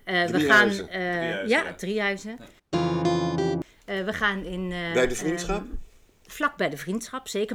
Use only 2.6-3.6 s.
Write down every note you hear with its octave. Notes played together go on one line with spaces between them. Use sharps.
F2 C#3 E3 F4
F4
G4